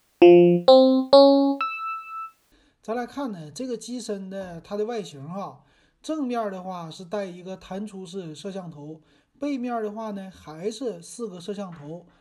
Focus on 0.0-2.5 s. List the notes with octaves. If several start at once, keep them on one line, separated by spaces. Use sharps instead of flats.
F3
C4
C#4
E6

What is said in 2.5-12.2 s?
咱来看呢这个机身的它的外形哈，正面的话是带一个弹出式摄像头，背面的话呢还是四个摄像头，